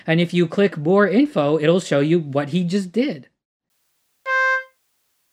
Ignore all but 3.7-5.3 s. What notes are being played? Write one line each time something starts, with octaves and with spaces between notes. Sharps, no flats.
C5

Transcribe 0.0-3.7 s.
And if you click more info, it'll show you what he just did.